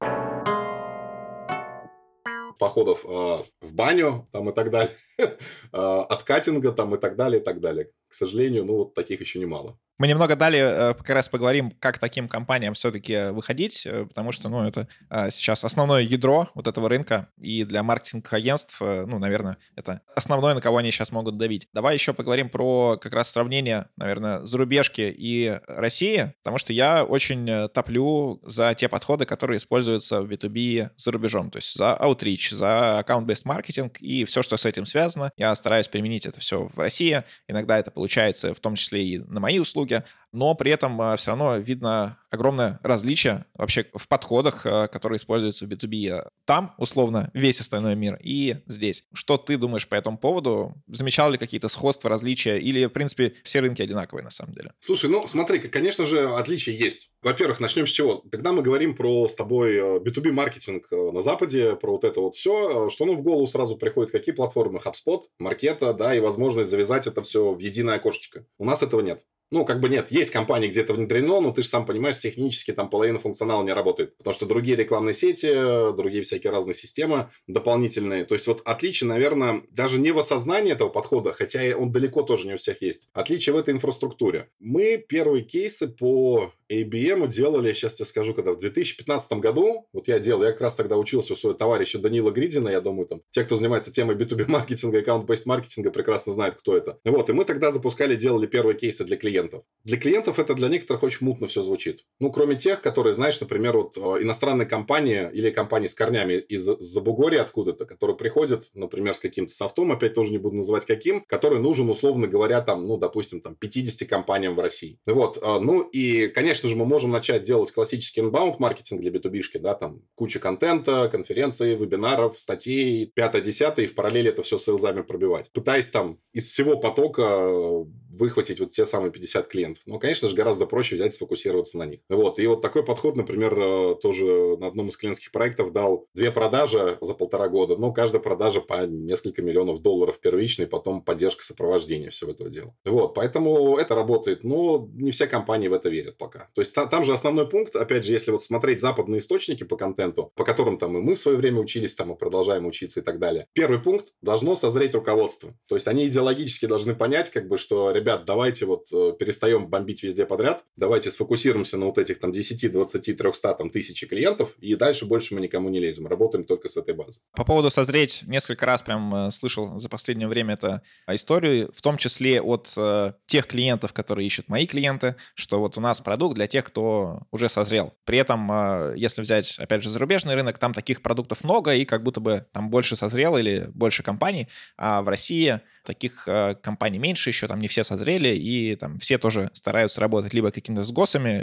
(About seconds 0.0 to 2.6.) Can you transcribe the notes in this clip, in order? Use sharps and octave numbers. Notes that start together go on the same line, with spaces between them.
C2 B2 F#3 A3 C#4 D4
G#3 D#5 F5 C6
F#4 A4
A#3 B5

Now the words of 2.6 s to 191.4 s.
походов э, в баню там и так далее, откатинга там и так далее, и так далее. К сожалению, ну, вот таких еще немало. Мы немного далее э, как раз поговорим, как таким компаниям все-таки выходить, э, потому что, ну, это э, сейчас основное ядро вот этого рынка, и для маркетинговых агентств, ну, наверное, это основное, на кого они сейчас могут давить. Давай еще поговорим про как раз сравнение, наверное, зарубежки и России, потому что я очень топлю за те подходы, которые используются в B2B за рубежом, то есть за outreach, за account-based маркетинг и все, что с этим связано. Я стараюсь применить это все в России. Иногда это получается в том числе и на мои услуги, но при этом э, все равно видно огромное различие вообще в подходах, э, которые используются в B2B. Там, условно, весь остальной мир и здесь. Что ты думаешь по этому поводу? Замечал ли какие-то сходства, различия? Или, в принципе, все рынки одинаковые на самом деле? Слушай, ну смотри, конечно же, отличия есть. Во-первых, начнем с чего? Когда мы говорим про с тобой B2B э, маркетинг на Западе, про вот это вот все, что ну в голову сразу приходит? Какие платформы? HubSpot, Маркета, да, и возможность завязать это все в единое окошечко. У нас этого нет. Ну, как бы нет, есть компании, где это внедрено, но ты же сам понимаешь, технически там половина функционала не работает. Потому что другие рекламные сети, другие всякие разные системы дополнительные. То есть вот отличие, наверное, даже не в осознании этого подхода, хотя он далеко тоже не у всех есть. Отличие в этой инфраструктуре. Мы первые кейсы по ABM делали, сейчас тебе скажу, когда в 2015 году, вот я делал, я как раз тогда учился у своего товарища Данила Гридина, я думаю, там, те, кто занимается темой B2B маркетинга, аккаунт-based маркетинга, прекрасно знают, кто это. Вот, и мы тогда запускали, делали первые кейсы для клиентов. Для клиентов это для некоторых очень мутно все звучит. Ну, кроме тех, которые, знаешь, например, вот э, иностранные компании или компании с корнями из Забугорья откуда-то, которые приходят, например, с каким-то софтом, опять тоже не буду называть каким, который нужен, условно говоря, там, ну, допустим, там, 50 компаниям в России. Вот, э, ну, и, конечно, же, мы можем начать делать классический inbound маркетинг для B2B, да, там куча контента, конференций, вебинаров, статей, пятое-десятое, и в параллели это все сейлзами пробивать. Пытаясь там из всего потока выхватить вот те самые 50 клиентов. Но, конечно же, гораздо проще взять и сфокусироваться на них. Вот. И вот такой подход, например, э, тоже на одном из клиентских проектов дал две продажи за полтора года, но каждая продажа по несколько миллионов долларов первичной, потом поддержка сопровождения всего этого дела. Вот. Поэтому это работает, но не все компании в это верят пока. То есть там же основной пункт, опять же, если вот смотреть западные источники по контенту, по которым там и мы в свое время учились, там и продолжаем учиться и так далее. Первый пункт должно созреть руководство. То есть они идеологически должны понять, как бы, что, ребят, давайте вот э, перестаем бомбить везде подряд, давайте сфокусируемся на вот этих там 10, 20, 300 там, тысячи клиентов, и дальше больше мы никому не лезем, работаем только с этой базы. По поводу созреть, несколько раз прям э, слышал за последнее время это историю, в том числе от э, тех клиентов, которые ищут мои клиенты, что вот у нас продукт для тех, кто уже созрел. При этом, э, если взять, опять же, зарубежный рынок, там таких продуктов много, и как будто бы там больше созрел или больше компаний, а в России таких э, компаний меньше еще, там не все созрели, и там все тоже стараются работать либо какими-то с госами,